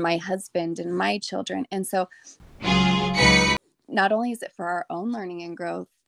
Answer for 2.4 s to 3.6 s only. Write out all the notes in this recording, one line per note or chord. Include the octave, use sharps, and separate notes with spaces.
C#2 F#3 F4 G#4
C#2 F#3 D#4 B4 B6 C#7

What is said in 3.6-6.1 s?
not only is it for our own learning and growth